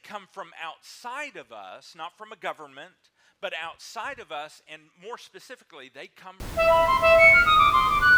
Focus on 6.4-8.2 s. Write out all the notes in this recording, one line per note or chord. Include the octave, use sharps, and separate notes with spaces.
E5
B5
C6
E5
C#7
F6
D#6
D6
C6
D6
F#6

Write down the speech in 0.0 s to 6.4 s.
come from outside of us, not from a government, but outside of us, and more specifically, they come